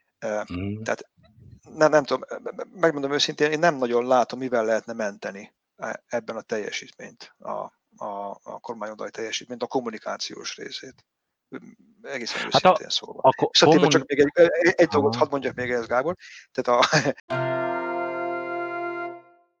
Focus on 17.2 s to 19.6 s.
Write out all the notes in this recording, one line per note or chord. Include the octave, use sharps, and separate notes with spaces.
C3 F3 F4 A#4 F5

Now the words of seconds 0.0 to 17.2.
Mm. Tehát nem, nem tudom, megmondom őszintén, én nem nagyon látom, mivel lehetne menteni e, ebben a teljesítményt, a, a, a kormányoldali teljesítményt, a kommunikációs részét. Egészen hát őszintén a, szólva. A, kommun... csak még egy, egy dolgot hadd mondjak még ez, Gábor. Tehát a,